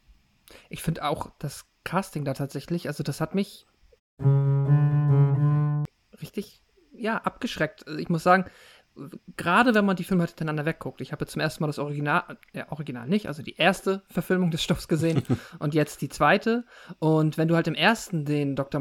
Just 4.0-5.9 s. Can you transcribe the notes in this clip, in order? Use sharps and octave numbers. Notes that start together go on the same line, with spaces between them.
C#3
D3
C#3
D3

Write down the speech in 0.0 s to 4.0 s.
Ich finde auch das Casting da tatsächlich, also das hat mich